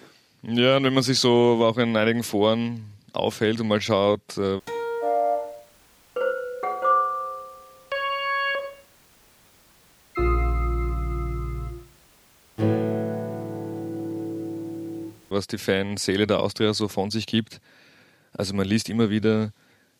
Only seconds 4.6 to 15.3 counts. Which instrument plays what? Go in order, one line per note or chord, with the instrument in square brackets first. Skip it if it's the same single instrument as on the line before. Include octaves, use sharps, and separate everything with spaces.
[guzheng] A#4
[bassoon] D4 [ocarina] F5
[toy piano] B4 C5
G#4 F#5
C5 D6
[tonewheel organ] C#5
[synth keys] A#1 C#3 F4 D#6 E6 C7
[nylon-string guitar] A2 D3 E3 F#3 A3